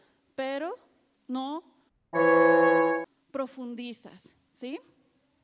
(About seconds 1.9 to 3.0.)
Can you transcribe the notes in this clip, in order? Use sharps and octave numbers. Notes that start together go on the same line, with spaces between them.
E3 F3 C#5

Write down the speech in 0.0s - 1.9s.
pero no